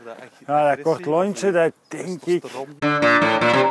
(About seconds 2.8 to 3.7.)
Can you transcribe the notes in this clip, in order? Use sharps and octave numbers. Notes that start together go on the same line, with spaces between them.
D3
A#2
A2
A#2
C3